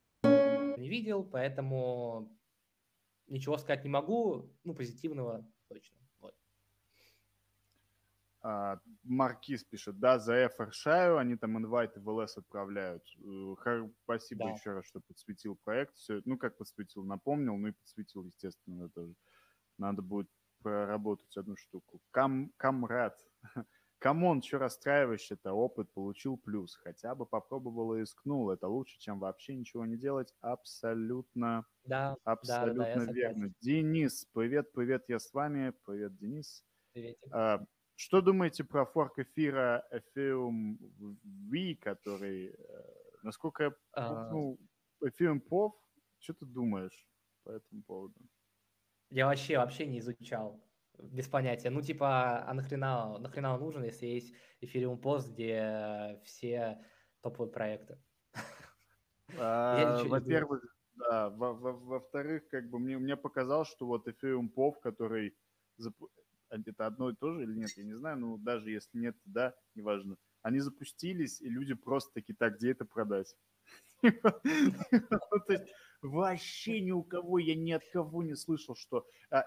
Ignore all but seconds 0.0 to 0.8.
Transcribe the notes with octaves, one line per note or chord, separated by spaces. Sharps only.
C#4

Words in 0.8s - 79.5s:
не видел, поэтому ничего сказать не могу, ну, позитивного точно. Вот. А, Маркиз пишет, да, за F они там invite ы в ЛС отправляют. Э, спасибо да. еще раз, что подсветил проект. Все, ну, как подсветил, напомнил, ну и подсветил, естественно, это. Надо будет проработать одну штуку. Кам, камрад. Come on, что расстраиваешься-то? Опыт получил плюс. Хотя бы попробовал и рискнул. Это лучше, чем вообще ничего не делать. Абсолютно, да, абсолютно да, да, верно. Денис, привет, привет, я с вами. Привет, Денис. Привет. А, что думаете про форк эфира Ethereum V, который, э, насколько, а... ну, Ethereum POV, что ты думаешь по этому поводу? Я вообще, вообще не изучал без понятия. Ну, типа, а нахрена, нахрена он нужен, если есть Ethereum пост, где все топовые проекты? А, во-первых, да. Во-вторых, как бы мне, мне показалось, что вот Ethereum POV, который... Это одно и то же или нет, я не знаю, но даже если нет, да, неважно. Они запустились, и люди просто таки, так, где это продать? То есть вообще ни у кого, я ни от кого не слышал, что... А,